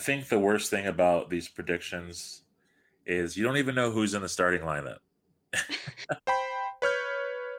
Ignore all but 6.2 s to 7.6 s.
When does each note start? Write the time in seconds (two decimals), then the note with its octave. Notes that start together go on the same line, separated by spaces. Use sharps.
6.27 C5 G5 B5
6.82 B4 C#5 F6 G6